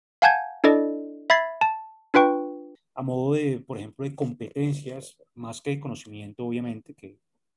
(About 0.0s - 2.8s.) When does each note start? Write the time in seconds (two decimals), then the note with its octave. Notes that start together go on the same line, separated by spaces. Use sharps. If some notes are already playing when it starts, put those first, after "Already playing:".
0.22 F5 F#5 G#5 A5 G6 G#6
0.64 D4 E4 A4 D5 D#5
1.30 E5 B5 G#6 A6 C7
1.61 A5
2.14 D4 F4 B4 G5 C#6